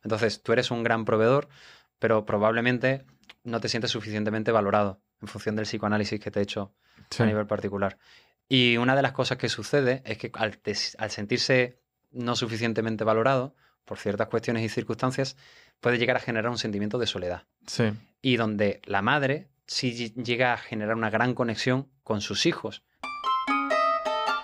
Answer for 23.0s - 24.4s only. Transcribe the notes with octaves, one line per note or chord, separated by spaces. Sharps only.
D6
C6 E6
C#4 D#6
D#5 E5 D#6
A4 D#5
A5 D6 F6